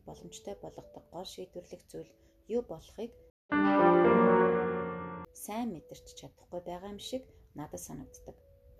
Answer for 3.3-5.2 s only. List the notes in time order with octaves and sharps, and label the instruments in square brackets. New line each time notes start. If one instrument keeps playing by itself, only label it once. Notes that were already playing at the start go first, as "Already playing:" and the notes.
[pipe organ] G3 [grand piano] D4
[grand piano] F3
[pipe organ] F#3 [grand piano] A#3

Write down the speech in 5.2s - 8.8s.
сайн мэдэрч чадахгүй байгаа юм шиг надад санагддаг.